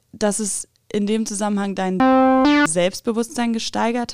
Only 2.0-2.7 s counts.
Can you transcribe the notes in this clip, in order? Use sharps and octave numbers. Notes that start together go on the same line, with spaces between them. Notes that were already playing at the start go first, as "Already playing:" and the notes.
Already playing: C4
D4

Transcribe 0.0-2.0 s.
dass es in dem Zusammenhang dein